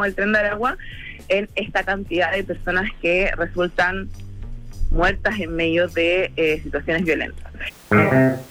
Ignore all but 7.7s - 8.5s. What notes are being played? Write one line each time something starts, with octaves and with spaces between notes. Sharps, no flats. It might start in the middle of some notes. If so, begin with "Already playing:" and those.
G#2
D#3
G3
C3